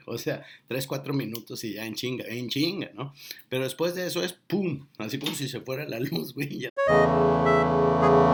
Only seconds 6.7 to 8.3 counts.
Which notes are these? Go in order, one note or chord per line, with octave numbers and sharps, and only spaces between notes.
C#5
E2 C#3 E3 A3 D#5
E5
G#4